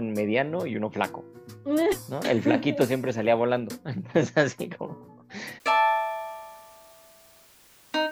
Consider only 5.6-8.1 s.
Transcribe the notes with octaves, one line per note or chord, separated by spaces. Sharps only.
D5 E5 A5
D#4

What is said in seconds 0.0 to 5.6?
mediano y uno flaco, ¿no? El flaquito siempre salía volando, entonces así como...